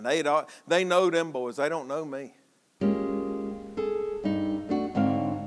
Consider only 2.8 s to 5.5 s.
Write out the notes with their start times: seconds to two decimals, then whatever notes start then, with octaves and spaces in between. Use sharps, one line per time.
2.81 G#3 A#3 C#4 F4 G4
3.77 G#4 A4
4.24 G2 D#4
4.69 A3 D4 F#4
4.95 G#2 D3 C4 D4 C#5 F5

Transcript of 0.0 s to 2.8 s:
they they know them boys. They don't know me.